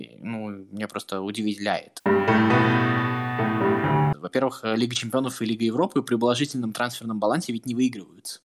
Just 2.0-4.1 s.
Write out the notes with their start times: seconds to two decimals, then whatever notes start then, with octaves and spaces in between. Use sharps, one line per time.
2.06 G2 G3
2.28 A2 A3
2.50 B2 B3
3.39 A2 A3
3.61 G2 G3
3.83 D2 D3